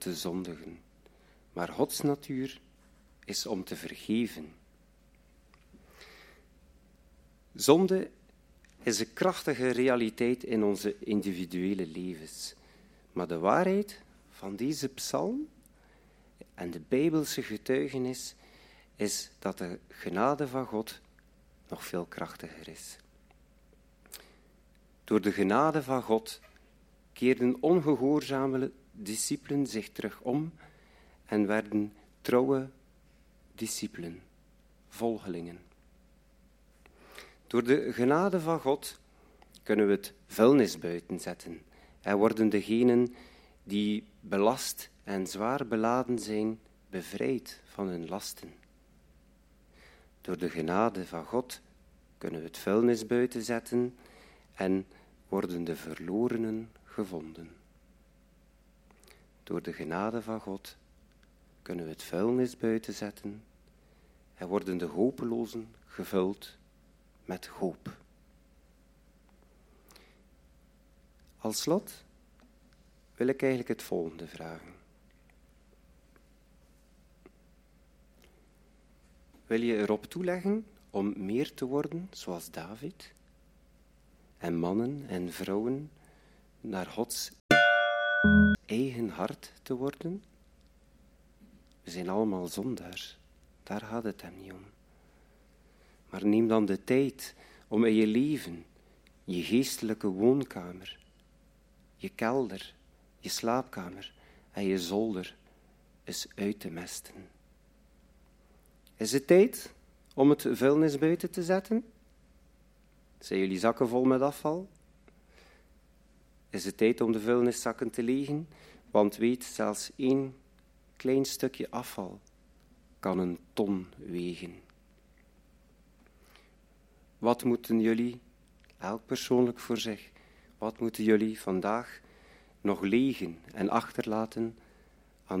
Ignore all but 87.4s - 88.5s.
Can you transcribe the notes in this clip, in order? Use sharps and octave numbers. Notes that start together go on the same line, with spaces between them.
D5 F5 F#6
E2 G#3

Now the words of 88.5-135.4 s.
eigen hart te worden? We zijn allemaal zondaars, daar gaat het hem niet om. Maar neem dan de tijd om in je leven, je geestelijke woonkamer, je kelder, je slaapkamer en je zolder eens uit te mesten. Is het tijd om het vuilnis buiten te zetten? Zijn jullie zakken vol met afval? Is het tijd om de vuilniszakken te legen? Want weet, zelfs één klein stukje afval kan een ton wegen. Wat moeten jullie, elk persoonlijk voor zich, wat moeten jullie vandaag nog legen en achterlaten aan